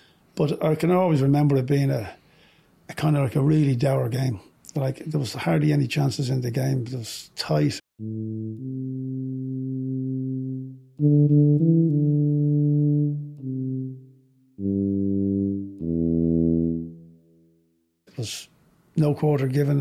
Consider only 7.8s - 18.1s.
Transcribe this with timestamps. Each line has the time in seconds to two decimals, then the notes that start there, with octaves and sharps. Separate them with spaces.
7.99 A2
8.59 C3
11.00 D3
11.29 D3
11.60 E3
11.89 D3
13.40 C3
14.60 G2
15.80 E2